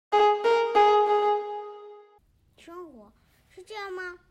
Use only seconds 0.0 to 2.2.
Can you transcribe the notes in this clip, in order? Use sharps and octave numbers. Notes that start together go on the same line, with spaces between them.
G#4
A#4
G#4
G#4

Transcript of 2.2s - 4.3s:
生活是这样吗？